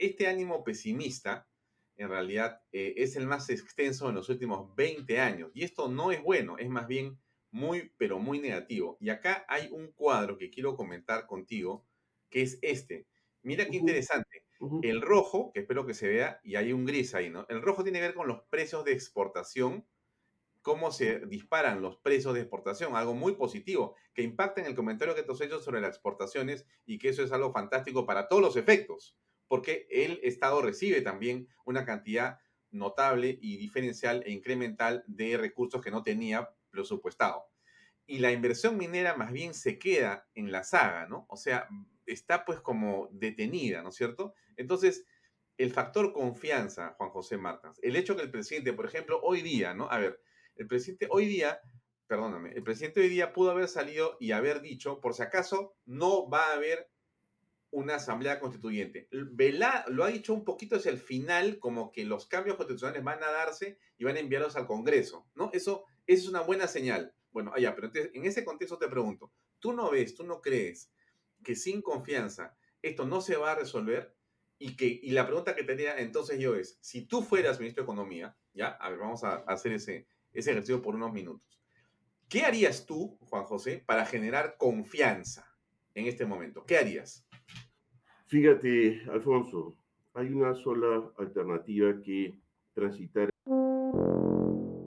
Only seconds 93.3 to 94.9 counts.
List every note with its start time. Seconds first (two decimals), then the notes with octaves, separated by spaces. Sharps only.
93.49 C4
93.93 F1